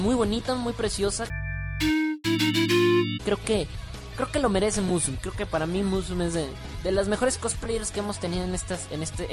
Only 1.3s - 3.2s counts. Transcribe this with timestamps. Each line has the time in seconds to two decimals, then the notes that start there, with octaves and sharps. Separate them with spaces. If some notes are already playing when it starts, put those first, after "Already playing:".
Already playing: A1 G2 D3
1.81 D#4
2.24 A2 F#3 A#3 D4 E4
2.39 D#4
2.54 E4
2.69 F4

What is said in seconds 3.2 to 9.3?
Creo que creo que lo merece Musum. Creo que para mí Musum es de, las mejores cosplayers que hemos tenido en estas en este